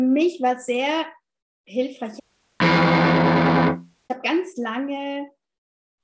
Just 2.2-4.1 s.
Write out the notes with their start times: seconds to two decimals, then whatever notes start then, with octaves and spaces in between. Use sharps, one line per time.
2.61 F2 E3